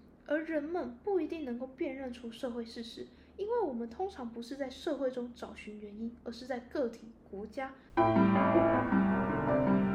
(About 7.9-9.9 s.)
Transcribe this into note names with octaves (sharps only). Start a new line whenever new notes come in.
A2 G5
G3
A1
E3
E2
G3
E1
D3
C3 D5
G3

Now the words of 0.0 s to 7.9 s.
而人们不一定能够辨认出社会事实，因为我们通常不是在社会中找寻原因，而是在个体、国家、